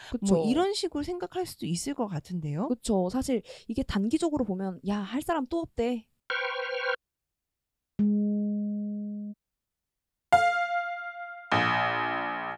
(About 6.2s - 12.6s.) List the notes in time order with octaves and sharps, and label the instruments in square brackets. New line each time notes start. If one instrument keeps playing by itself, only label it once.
[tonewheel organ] B4 C5 G5 C#6 F6
[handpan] G#3
[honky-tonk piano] F5
A#1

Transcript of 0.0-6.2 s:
그쵸. 뭐 이런 식으로 생각할 수도 있을 것 같은데요. 그렇죠. 사실 이게 단기적으로 보면 야 할 사람 또 없대.